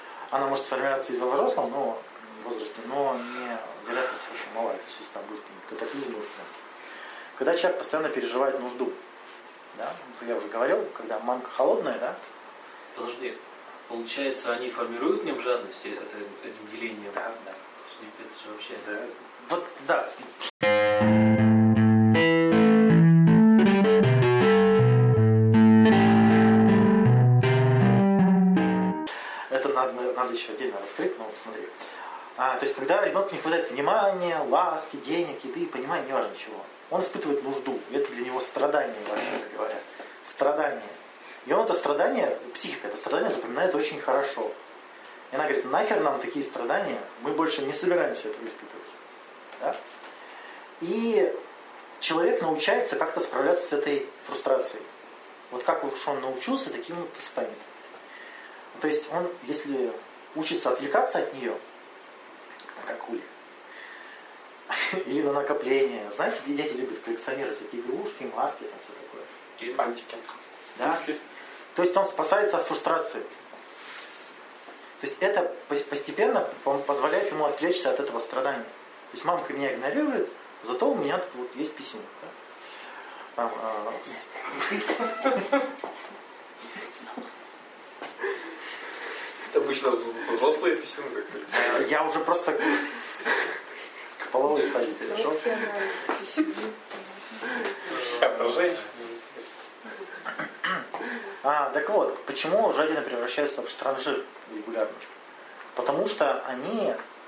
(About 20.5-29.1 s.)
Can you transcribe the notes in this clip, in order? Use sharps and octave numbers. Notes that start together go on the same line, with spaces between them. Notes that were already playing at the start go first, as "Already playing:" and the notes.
D#4 C5
A2
A2
A2
E4 B4
A3
E3
A3
F#4
G3 G4
A4
B2 G4
F#4
G3 A4
B2
A2
A3
A4
A2 G4
A3
G3
B2
B2 G4
G3
F#3
D#4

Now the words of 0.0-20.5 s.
Она может сформироваться и во взрослом но, возрасте, но не, вероятность очень мала. То есть, если там будет катаклизм нужда. Когда человек постоянно переживает нужду, да, я уже говорил, когда манка холодная, да? Подожди, получается, они формируют в нем жадность это, этим делением? Да, да. Это же вообще... Да. Вот, да,